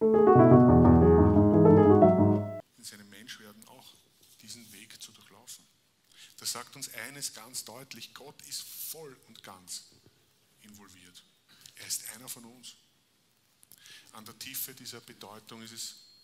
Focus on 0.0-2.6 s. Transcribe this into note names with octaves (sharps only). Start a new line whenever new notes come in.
A3
A3 G#4
F#4
B2 E4
B2 F#4
E2
E2
F#3 G#4
G#2
G#2
E3 G#4
G#2 A4
G#4
G#2 F#4
F#3 E5
G#2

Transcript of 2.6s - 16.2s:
in seinem Menschwerden auch diesen Weg zu durchlaufen. Das sagt uns eines ganz deutlich, Gott ist voll und ganz involviert. Er ist einer von uns. An der Tiefe dieser Bedeutung ist es,